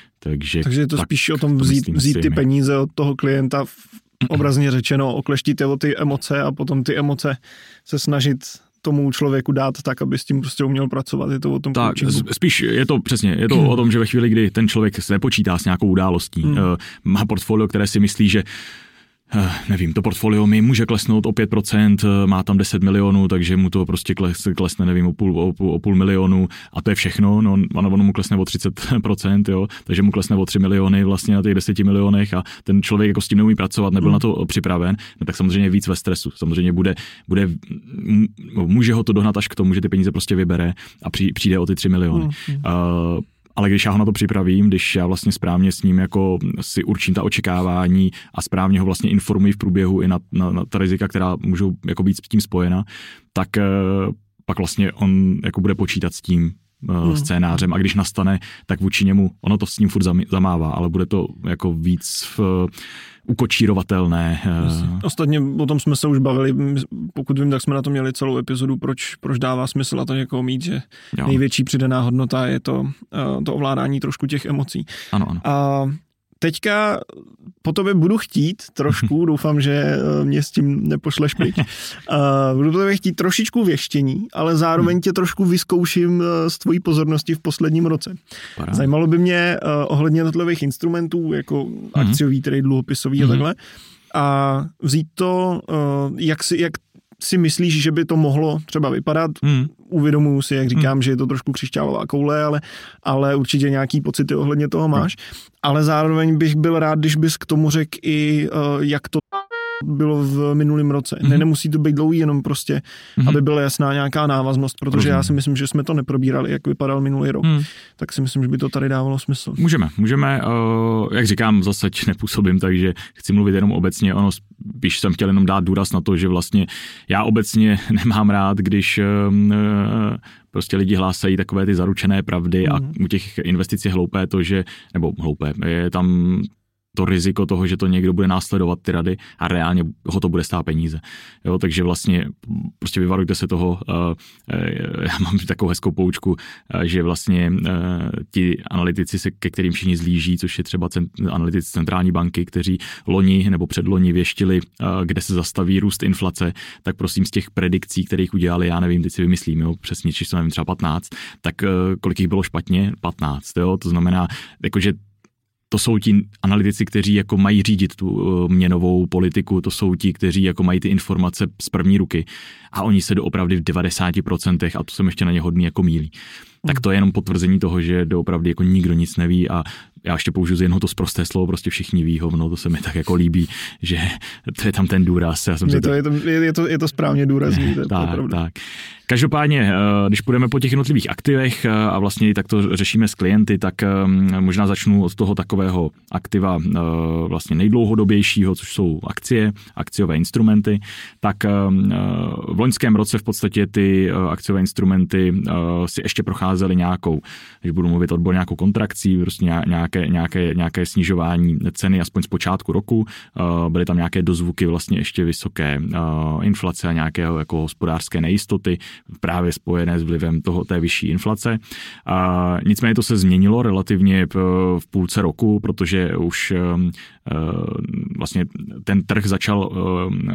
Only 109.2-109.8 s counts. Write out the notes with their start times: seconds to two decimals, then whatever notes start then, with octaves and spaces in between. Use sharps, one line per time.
109.33 G4
109.52 A#4